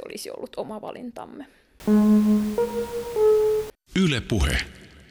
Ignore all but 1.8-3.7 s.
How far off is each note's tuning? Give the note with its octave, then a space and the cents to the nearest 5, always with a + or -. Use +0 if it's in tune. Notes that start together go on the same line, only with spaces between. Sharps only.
G#3 +30
A#4 +20
A4 -45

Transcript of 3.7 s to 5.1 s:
Yle puhe.